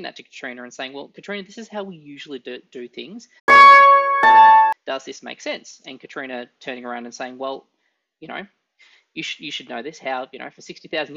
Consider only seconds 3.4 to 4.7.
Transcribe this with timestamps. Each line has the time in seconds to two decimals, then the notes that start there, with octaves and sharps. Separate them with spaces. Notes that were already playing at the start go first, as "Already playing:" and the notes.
3.48 C#5 C#6
4.23 A5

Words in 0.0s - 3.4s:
that to Katrina and saying, well, Katrina, this is how we usually do, do things.